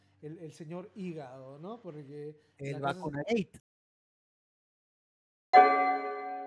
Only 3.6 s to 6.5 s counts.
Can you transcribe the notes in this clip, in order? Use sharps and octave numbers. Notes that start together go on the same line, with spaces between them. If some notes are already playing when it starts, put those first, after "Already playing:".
C#4 G#4 C#5 D#5 F#5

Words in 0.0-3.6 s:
el, el señor hígado, ¿no? Porque El la cosa.